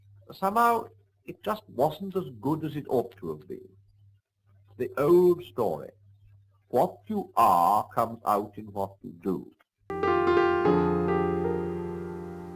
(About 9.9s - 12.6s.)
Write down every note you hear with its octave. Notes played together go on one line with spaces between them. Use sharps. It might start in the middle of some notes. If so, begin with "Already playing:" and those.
Already playing: F2 D#3 G4
G4
F4
F4
G4
F2 D3 F3 G#4
G4
A#4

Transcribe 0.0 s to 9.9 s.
somehow it just wasn't as good as it ought to have been. The old story. What you are comes out in what you do.